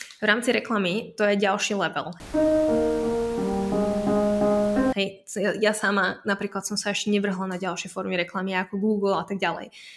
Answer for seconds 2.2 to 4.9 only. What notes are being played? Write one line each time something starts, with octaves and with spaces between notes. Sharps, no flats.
D#4
A#3
A#3
G3
G#3
G#3
G#3
C4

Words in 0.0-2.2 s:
v rámci reklamy to je ďalší level.